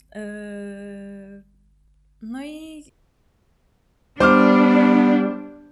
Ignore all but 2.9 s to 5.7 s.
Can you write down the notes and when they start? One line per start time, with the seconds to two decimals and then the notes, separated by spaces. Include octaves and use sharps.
4.20 G3 B3 D4 C5 D6 F6